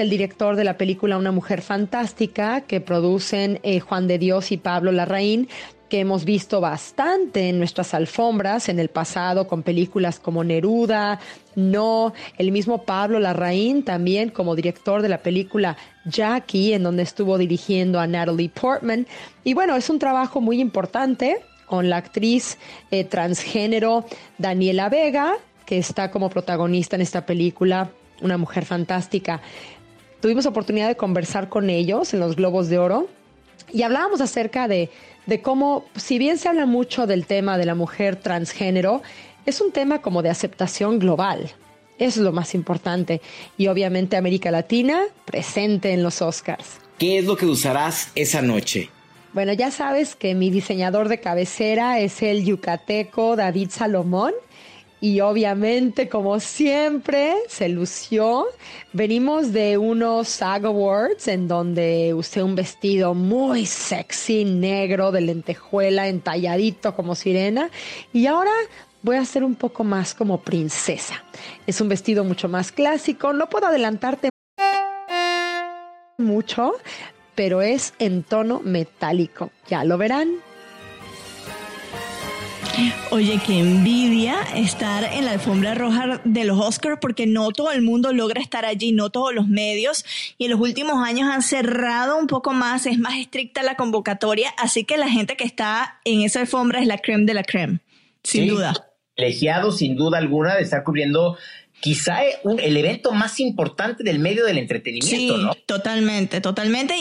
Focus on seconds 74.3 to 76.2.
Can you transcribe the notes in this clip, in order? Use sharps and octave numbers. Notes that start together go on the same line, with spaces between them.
G4
F4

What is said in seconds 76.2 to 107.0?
mucho, pero es en tono metálico. Ya lo verán. Oye, qué envidia estar en la alfombra roja de los Oscars porque no todo el mundo logra estar allí, no todos los medios y en los últimos años han cerrado un poco más, es más estricta la convocatoria, así que la gente que está en esa alfombra es la creme de la creme, sin duda. Privilegiado sin duda alguna de estar cubriendo quizá el evento más importante del medio del entretenimiento, sí, Totalmente, totalmente.